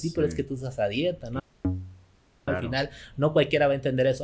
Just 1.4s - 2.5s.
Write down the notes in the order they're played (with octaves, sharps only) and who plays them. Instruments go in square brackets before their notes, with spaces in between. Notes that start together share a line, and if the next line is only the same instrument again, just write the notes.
[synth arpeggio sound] F#2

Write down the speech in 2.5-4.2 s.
Al final no cualquiera va a entender eso.